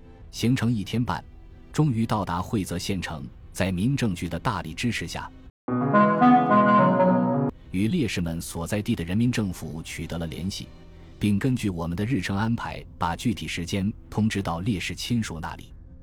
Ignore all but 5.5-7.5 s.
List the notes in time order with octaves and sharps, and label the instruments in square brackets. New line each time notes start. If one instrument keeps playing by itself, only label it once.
[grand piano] B2
C#3
[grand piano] E3 [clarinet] G#3
[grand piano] C#3 [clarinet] B3
[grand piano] B2 [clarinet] G#3
[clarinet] G#3
[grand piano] C#3 [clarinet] F#3
[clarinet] F#3
[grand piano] B2
C#3